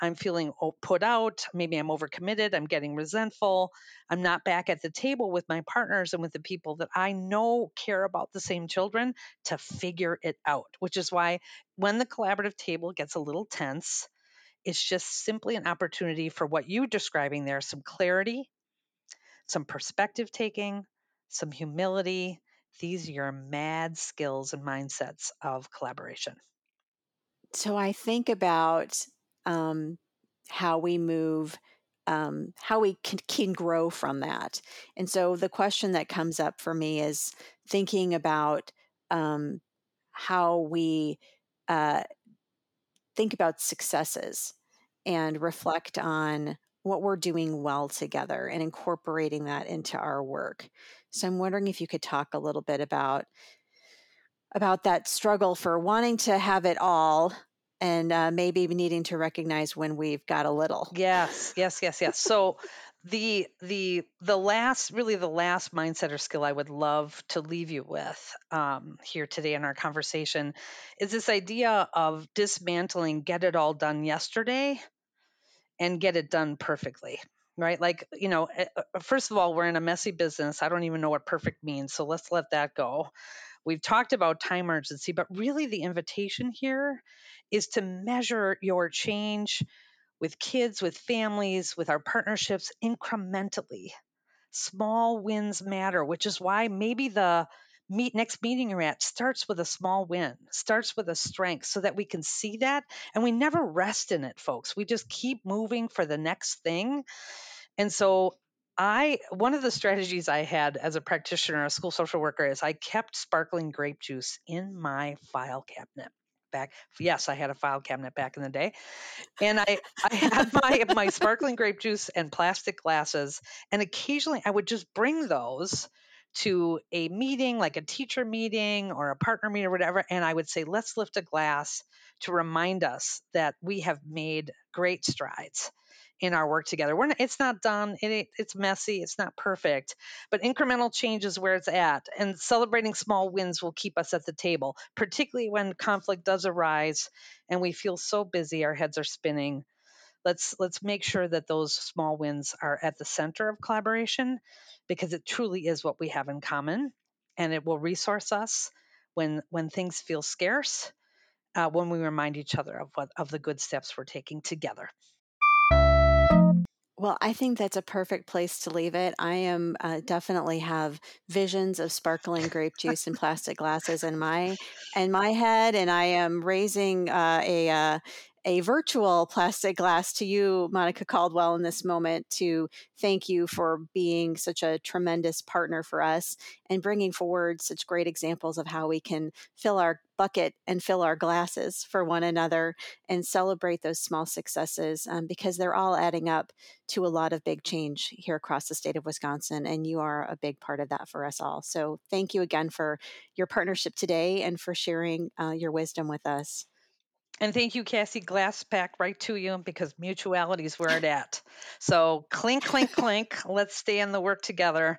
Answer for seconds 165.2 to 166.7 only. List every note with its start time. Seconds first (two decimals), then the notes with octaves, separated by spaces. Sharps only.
165.42 D6
165.71 C#2 E5
166.30 F3 A3 D#4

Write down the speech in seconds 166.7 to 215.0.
well, I think that's a perfect place to leave it. I am uh, definitely have visions of sparkling grape juice in plastic glasses in my in my head, and I am raising uh, a uh, a virtual plastic glass to you, Monica Caldwell, in this moment to thank you for being such a tremendous partner for us and bringing forward such great examples of how we can fill our bucket and fill our glasses for one another and celebrate those small successes um, because they're all adding up to a lot of big change here across the state of Wisconsin. And you are a big part of that for us all. So thank you again for your partnership today and for sharing uh, your wisdom with us. And thank you, Kathy. Glass back right to you because mutuality is where it at. So clink, clink, clink. Let's stay in the work together.